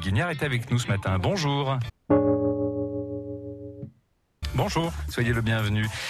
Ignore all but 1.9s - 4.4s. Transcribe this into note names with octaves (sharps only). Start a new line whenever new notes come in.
F2 A2 D4 G#4 C#5